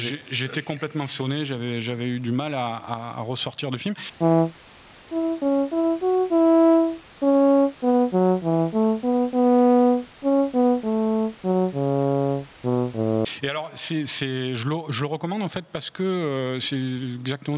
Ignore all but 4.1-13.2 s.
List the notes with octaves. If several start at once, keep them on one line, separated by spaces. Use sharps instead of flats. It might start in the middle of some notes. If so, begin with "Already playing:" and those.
E3
E4
C#4
E4
F#4
E4
C#4
B3
F#3
E3
A3
B3
B3
C#4
B3
A3
F#3
C#3
B2
A2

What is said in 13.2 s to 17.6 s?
Et alors, c'est, je, le, je le recommande en fait parce que euh, c'est exactement